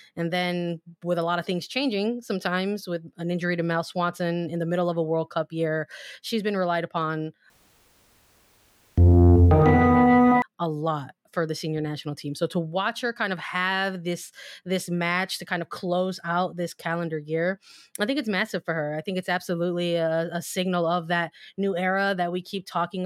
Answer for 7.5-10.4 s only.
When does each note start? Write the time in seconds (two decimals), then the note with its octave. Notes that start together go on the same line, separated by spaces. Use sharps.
8.97 F2
9.51 D#3
9.66 B3